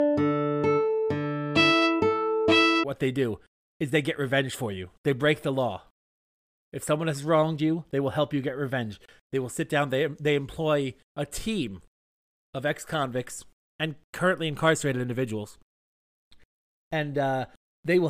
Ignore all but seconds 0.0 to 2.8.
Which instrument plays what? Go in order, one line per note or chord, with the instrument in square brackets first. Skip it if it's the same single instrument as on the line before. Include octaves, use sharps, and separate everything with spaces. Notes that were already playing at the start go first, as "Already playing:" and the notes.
Already playing: [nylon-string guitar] D4
D3
A4
D3
[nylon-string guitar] E4 [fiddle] E5
[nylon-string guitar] A4
[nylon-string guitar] E4 [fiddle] E5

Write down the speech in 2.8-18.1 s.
what they do is they get revenge for you. They break the law. If someone has wronged you, they will help you get revenge. They will sit down, they, they employ a team of ex convicts and currently incarcerated individuals. And uh, they will